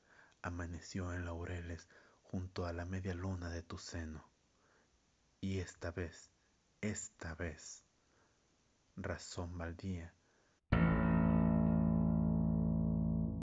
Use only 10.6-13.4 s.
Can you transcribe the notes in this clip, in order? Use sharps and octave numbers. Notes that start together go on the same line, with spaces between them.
A1 F2